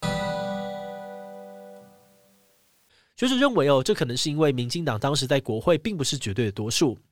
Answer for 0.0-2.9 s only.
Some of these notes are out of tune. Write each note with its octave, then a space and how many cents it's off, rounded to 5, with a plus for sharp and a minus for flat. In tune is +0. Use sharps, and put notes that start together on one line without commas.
G3 +0 B3 +0 B4 -15